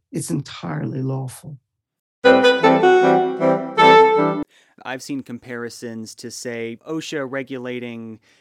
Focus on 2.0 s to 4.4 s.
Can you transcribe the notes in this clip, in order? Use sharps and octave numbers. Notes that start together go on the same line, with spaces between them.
A2 G3 C4 B4
B4
E3 G3 C4 A4
F#4
E3 G3 C4
E3 G3 C4
E3 G3 C4 A4
E3 G3 D4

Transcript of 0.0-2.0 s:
It's entirely lawful.